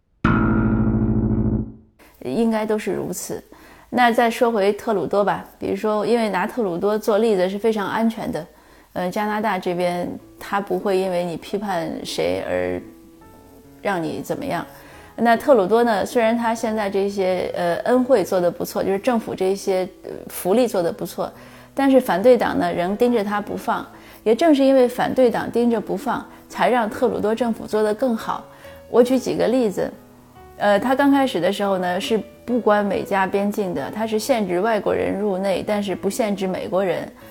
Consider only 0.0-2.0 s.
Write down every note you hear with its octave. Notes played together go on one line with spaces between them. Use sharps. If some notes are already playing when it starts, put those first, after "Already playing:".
E1 A1